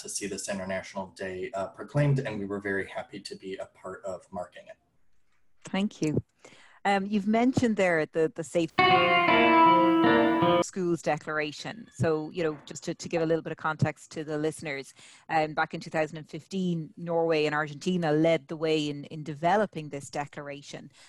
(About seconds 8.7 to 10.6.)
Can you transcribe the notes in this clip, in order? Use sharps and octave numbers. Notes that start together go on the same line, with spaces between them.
F#4
F3 F4
A#3 D4 E4
F3
A#3 D4
F3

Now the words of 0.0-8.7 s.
to see this International Day uh, proclaimed and we were very happy to be a part of marking it. Thank you. Um, you've mentioned there the, the Safe